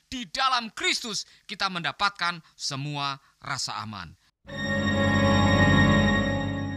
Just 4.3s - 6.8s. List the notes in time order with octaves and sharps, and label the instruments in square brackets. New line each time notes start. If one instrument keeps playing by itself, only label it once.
[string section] G1 F2 G#2 D3 C#4 A#6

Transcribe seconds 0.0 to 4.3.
di dalam Kristus kita mendapatkan semua rasa aman